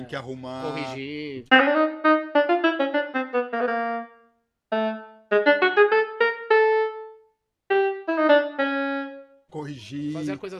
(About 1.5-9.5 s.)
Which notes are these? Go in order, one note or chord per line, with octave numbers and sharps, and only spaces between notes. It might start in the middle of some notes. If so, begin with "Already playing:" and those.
C4
C#4
D4
D#4
D#4
D4
F4
E4
C#4
D4
C4
B3
A#3
B3
A#3
A3
G#3
D4
F#4
G#4
A4
A#4
A4
G4
E4
D#4
D4
C#4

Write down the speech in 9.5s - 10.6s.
corrigir. fazer a coisa